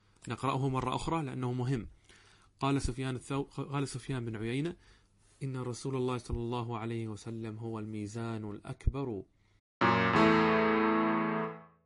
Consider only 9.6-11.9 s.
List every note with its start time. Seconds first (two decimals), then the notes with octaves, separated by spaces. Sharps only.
9.81 F#2 A#2
10.13 E2 A2 A3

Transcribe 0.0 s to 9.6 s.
نقرأه مرة أخرى لأنه مهم. قال سفيان الثو... قال سفيان بن عيينة إن رسول الله صلى الله عليه وسلم هو الميزان الأكبر